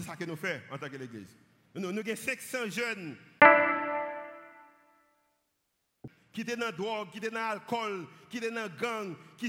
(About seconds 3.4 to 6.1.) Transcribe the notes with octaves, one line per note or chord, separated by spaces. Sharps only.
D4 E4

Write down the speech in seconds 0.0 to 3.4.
C'est ça que nous faisons en tant que l'église. Nous, nous avons 500 jeunes